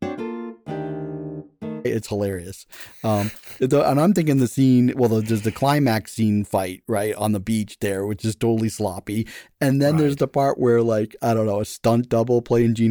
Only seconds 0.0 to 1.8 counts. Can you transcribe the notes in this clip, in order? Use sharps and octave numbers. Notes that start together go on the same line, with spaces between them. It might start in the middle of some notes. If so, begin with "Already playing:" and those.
C4 D4 F#4 C5 C#5
A#3 F4 A4
D2 D#3 D4 G4
D#3 A3